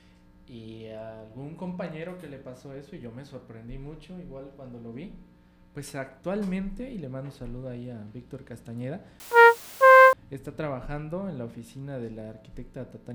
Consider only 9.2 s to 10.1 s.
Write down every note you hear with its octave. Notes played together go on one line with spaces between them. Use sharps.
A#4
C5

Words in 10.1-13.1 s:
está trabajando en la oficina de la arquitecta